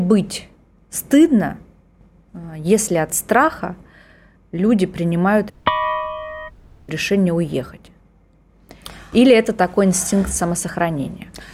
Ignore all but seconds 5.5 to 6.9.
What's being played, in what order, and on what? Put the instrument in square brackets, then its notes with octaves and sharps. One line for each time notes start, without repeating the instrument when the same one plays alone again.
[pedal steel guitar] D#5 B5 C#6 D6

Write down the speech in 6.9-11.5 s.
решение уехать? Или это такой инстинкт самосохранения?